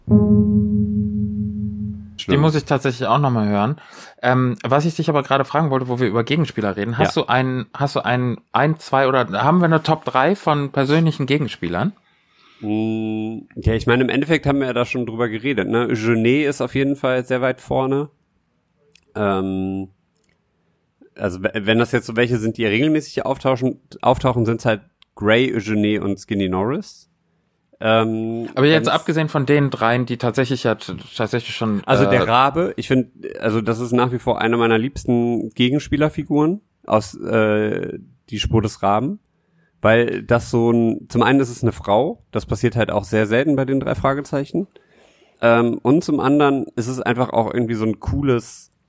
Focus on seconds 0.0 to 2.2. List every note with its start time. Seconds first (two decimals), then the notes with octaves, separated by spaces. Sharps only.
0.07 F2 A2 G#3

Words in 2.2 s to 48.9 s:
die schlimm. muss ich tatsächlich auch nochmal hören. Ähm, was ich dich aber gerade fragen wollte, wo wir über Gegenspieler reden, hast Ja. du einen, hast du einen, ein, zwei oder haben wir eine Top 3 von persönlichen Gegenspielern? Mm, Ja, ich meine, im Endeffekt haben wir ja da schon drüber geredet. Ne? Genet ist auf jeden Fall sehr weit vorne. Ähm, also wenn das jetzt so welche sind, die regelmäßig auftauchen, auftauchen, sind es halt Gray, Genet und Skinny Norris. Ähm, Aber jetzt abgesehen von den dreien, die tatsächlich ja tatsächlich schon. Also äh, der Rabe, ich finde, also das ist nach wie vor eine meiner liebsten Gegenspielerfiguren aus äh, die Spur des Raben, weil das so ein, zum einen ist es eine Frau, das passiert halt auch sehr selten bei den drei Fragezeichen, ähm, und zum anderen ist es einfach auch irgendwie so ein cooles,